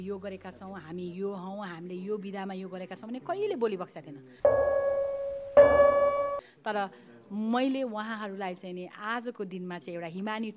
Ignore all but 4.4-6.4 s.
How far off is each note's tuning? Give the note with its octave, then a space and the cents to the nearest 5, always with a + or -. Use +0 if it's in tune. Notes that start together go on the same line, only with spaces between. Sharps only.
C#5 +0
C#5 +35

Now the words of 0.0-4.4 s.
यो गरेका छौँ हामी यो हौँ हामीले यो विधामा यो गरेका छौँ भने कहिले बोली थिएन।